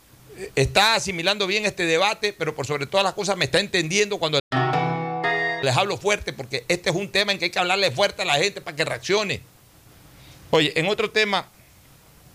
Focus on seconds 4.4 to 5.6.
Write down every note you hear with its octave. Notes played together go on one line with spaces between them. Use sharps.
C3 D#3 F#4
E3 F#5
G#4 F5 A#5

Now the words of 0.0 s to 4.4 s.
está asimilando bien este debate, pero por sobre todas las cosas me está entendiendo cuando